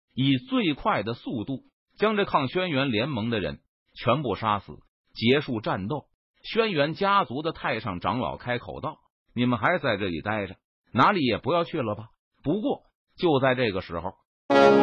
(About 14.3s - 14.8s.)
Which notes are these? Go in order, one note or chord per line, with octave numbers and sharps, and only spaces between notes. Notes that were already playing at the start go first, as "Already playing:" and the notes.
A#2 C#3 G#3 C#4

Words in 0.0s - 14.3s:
以最快的速度将这抗轩辕联盟的人全部杀死，结束战斗。轩辕家族的太上长老开口道：“你们还在这里待着，哪里也不要去了吧？”不过就在这个时候，